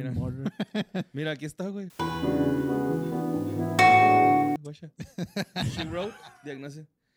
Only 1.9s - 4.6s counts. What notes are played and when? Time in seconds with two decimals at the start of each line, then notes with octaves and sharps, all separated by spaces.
1.99 E2 B4
2.22 C#3 G#3 D4 F#4
2.45 C#3
2.67 G#3 B3 F#4
2.89 E3
3.11 B3 D4 F#4
3.34 G#2
3.56 E3 B3 E4
3.78 A2 F#4
4.01 G#3 B3 D4
4.23 D3